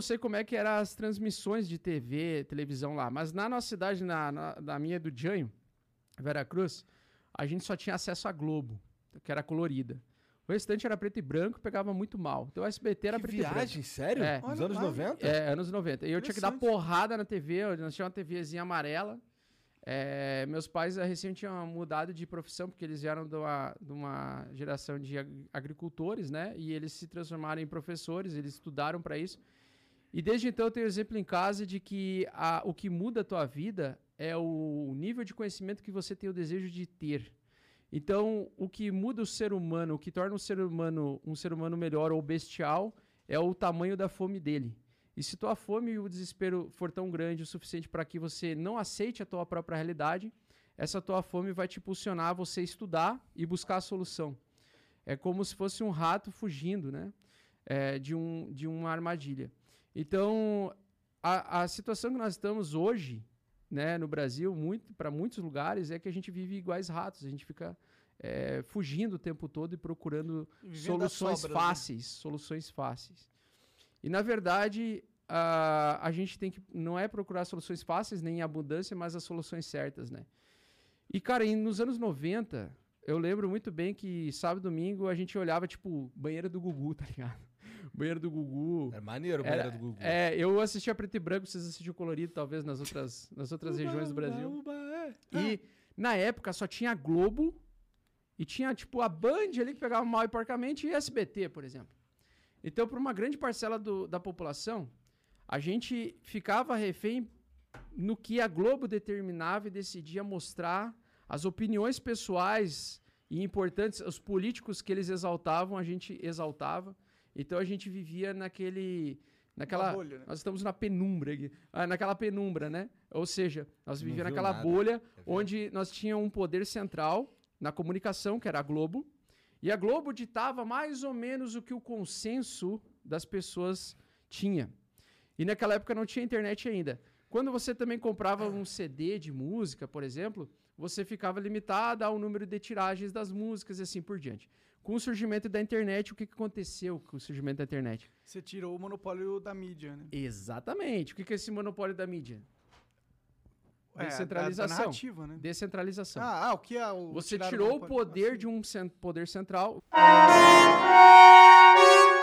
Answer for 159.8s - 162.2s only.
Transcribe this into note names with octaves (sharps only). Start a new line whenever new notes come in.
F3 D#4 E4 C5 F#5 A#5
F#1 E3 A3 C#4 D#4 F4
F#4 F#5 G5 A#5
F#4 G4 C#5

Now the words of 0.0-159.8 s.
sei como é que eram as transmissões de TV, televisão lá, mas na nossa cidade, na, na, na minha do Janho, Veracruz, a gente só tinha acesso à Globo, que era colorida. O restante era preto e branco, pegava muito mal. Então o SBT era Que preto e branco. viagem, sério? É. Nos anos lá. 90? É, anos 90. E eu tinha que dar porrada na TV, nós tínhamos uma TVzinha amarela. É, meus pais eh, recém tinham mudado de profissão, porque eles vieram de uma, de uma geração de ag- agricultores, né? E eles se transformaram em professores, eles estudaram para isso. E desde então eu tenho exemplo em casa de que a- o que muda a tua vida é o nível de conhecimento que você tem o desejo de ter. Então, o que muda o ser humano, o que torna o ser humano um ser humano melhor ou bestial, é o tamanho da fome dele. E se tua fome e o desespero for tão grande o suficiente para que você não aceite a tua própria realidade, essa tua fome vai te impulsionar a você estudar e buscar a solução. É como se fosse um rato fugindo, né? É, de, um, de uma armadilha. Então, a, a situação que nós estamos hoje, né, no Brasil, muito, para muitos lugares, é que a gente vive iguais ratos. A gente fica é, fugindo o tempo todo e procurando Vivendo soluções das sobras, né? fáceis, soluções fáceis. E na verdade, a, a gente tem que não é procurar soluções fáceis nem em abundância, mas as soluções certas, né? E cara, nos anos 90, eu lembro muito bem que sábado e domingo a gente olhava tipo banheiro do Gugu, tá ligado? Banheiro do Gugu. É maneiro o Era- banheiro do Google. É, eu assistia preto e branco, vocês assistiam colorido, talvez, nas outras, nas outras regiões do Brasil. E na época só tinha a Globo e tinha, tipo, a Band ali que pegava mal e porcamente e SBT, por exemplo. Então, para uma grande parcela do- da população, a gente ficava refém no que a Globo determinava e decidia mostrar as opiniões pessoais e importantes, os políticos que eles exaltavam, a gente exaltava. Então a gente vivia naquele. Naquela, bolha, né? Nós estamos na penumbra aqui. Ah, naquela penumbra, né? Ou seja, nós vivíamos naquela nada. bolha É onde nós tínhamos um poder central na comunicação, que era a Globo. E a Globo ditava mais ou menos o que o consenso das pessoas tinha. E naquela época não tinha internet ainda. Quando você também comprava um CD de música, por exemplo, você ficava limitado ao número de tiragens das músicas e assim por diante. Com o surgimento da internet, o que que aconteceu com o surgimento da internet? Você tirou o monopólio da mídia, né? Exatamente. O que que é esse monopólio da mídia? É, Descentralização. da- da narrativa, né? Descentralização. Ah, ah, o que é o. você tirou o poder Assim, de um poder central,